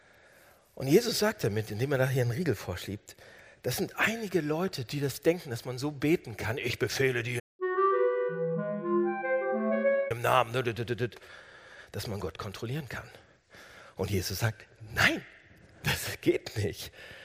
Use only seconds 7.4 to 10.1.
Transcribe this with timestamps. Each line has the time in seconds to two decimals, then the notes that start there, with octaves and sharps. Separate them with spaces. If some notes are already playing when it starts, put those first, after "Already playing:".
7.61 F#4
7.76 G4
7.92 B4
8.30 E3
8.56 G#3
8.81 F4
9.04 G5
9.23 C5
9.41 G4
9.53 A3
9.71 C#5
9.85 C#5